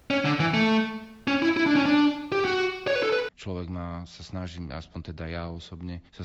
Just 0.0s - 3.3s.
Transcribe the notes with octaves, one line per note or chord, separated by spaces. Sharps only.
C#4
D3
E3
A3
C#4
E4
E4
D4
C#4
D4
G4
F#4
C#5
B4
A4
B4